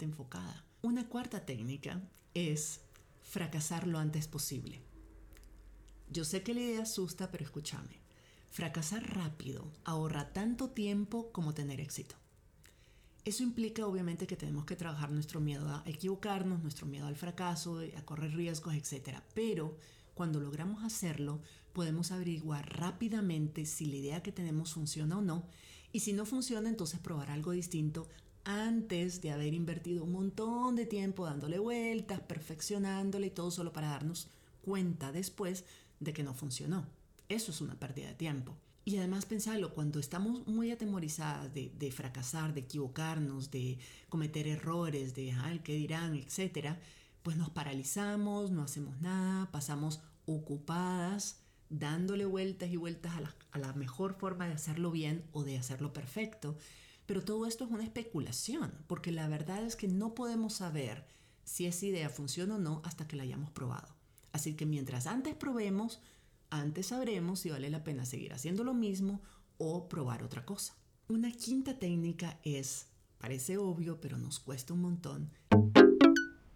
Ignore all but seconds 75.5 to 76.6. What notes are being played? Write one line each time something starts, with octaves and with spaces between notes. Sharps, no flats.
G#2 A3
G#3 C4 D#4 F4 G4 G#4
C#4 E4
F#6